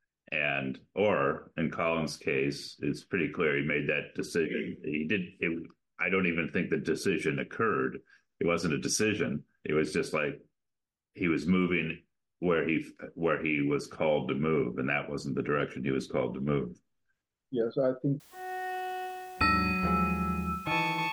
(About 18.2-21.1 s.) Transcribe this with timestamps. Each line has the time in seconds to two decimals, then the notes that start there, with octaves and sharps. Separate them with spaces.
18.35 F#4
19.41 D#2 G#2 F#3 D4 E6 D#7
19.83 D#2 F3 G#3
20.67 D#3 E3 A5 C#6 D#6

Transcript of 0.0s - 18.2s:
and, or in Collin's case, it's pretty clear he made that decision. He did, it, I don't even think the decision occurred. It wasn't a decision. It was just like he was moving where he where he was called to move, and that wasn't the direction he was called to move. Yes, I think